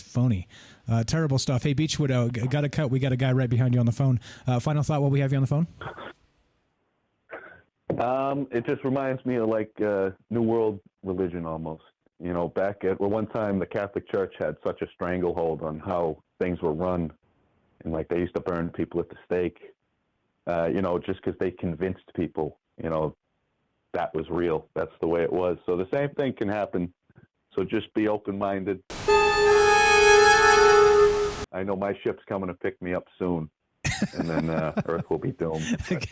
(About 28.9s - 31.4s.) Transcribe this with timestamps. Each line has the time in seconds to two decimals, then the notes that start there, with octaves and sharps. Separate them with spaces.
29.08 G#4 A5
29.47 F#4 A4 G#5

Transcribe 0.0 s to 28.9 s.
phony. Uh, terrible stuff. Hey, Beachwood, uh, got a cut. We got a guy right behind you on the phone. final thought while we have you on the phone. Um, it just reminds me of like New World religion almost. You know, back at well, one time the Catholic Church had such a stranglehold on how things were run and like they used to burn people at the stake, uh, you know, just because they convinced people, you know, that was real. That's the way it was. So the same thing can happen. So just be open minded.